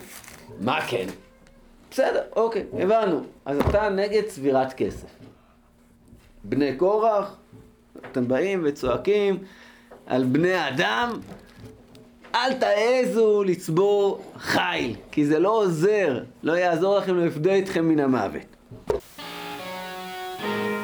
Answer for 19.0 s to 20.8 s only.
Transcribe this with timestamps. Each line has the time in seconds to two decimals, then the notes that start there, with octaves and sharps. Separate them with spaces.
19.19 D4 G#4
19.59 F#4 C#5
20.39 A2 D#3 G#3 A#4